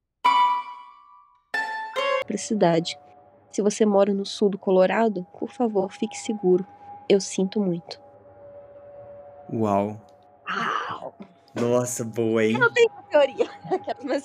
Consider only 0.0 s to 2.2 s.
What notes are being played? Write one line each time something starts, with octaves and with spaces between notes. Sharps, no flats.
B5 C#6 D6
A5
C5 C#5